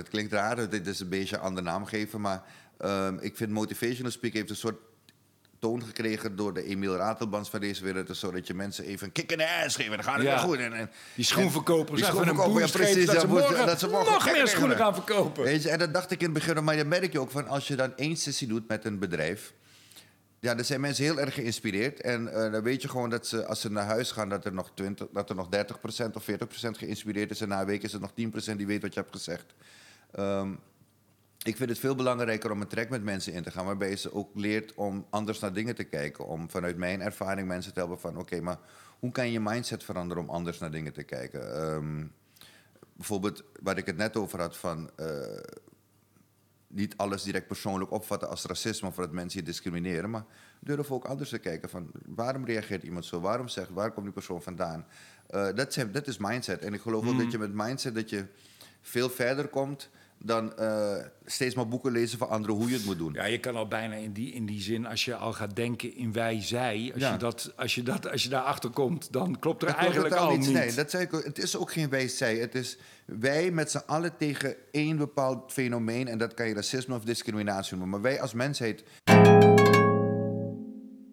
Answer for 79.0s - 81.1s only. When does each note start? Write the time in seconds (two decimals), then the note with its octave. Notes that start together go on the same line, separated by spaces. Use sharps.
79.07 A2 F3 G#3 C4 E4 G5
79.25 G#5
79.41 G5
79.58 C#5
79.66 C5
79.73 C#5